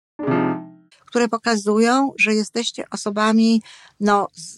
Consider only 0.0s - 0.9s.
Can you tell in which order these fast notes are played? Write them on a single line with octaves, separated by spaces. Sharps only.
D4 G#3 C3 F3 D#4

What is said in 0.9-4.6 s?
które pokazują, że jesteście osobami no,